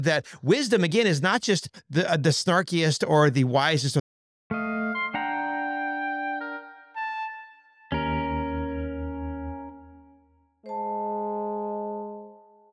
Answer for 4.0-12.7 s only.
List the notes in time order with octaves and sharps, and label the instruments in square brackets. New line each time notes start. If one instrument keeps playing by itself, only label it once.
[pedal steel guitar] A3 D#5 [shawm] F5
[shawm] C6
[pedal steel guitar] D4 F#5 A#5 [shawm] G5
[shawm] A#4
[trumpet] A5
[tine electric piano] D#2 [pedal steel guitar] C#4 A#4
[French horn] G#3 [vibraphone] C5 A5